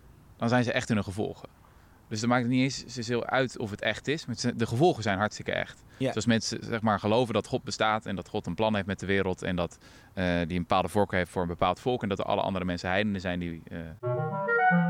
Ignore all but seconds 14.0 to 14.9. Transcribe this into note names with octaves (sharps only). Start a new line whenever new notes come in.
B2
D#3
G3
A#4
F#5
F3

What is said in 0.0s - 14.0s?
dan zijn ze echt hun gevolgen. Dus dan maakt het niet eens zozeer uit of het echt is, maar het de gevolgen zijn hartstikke echt. Ja. Dus als mensen zeg maar, geloven dat God bestaat en dat God een plan heeft met de wereld en dat eh, die een bepaalde voorkeur heeft voor een bepaald volk en dat er alle andere mensen heidenen zijn die eh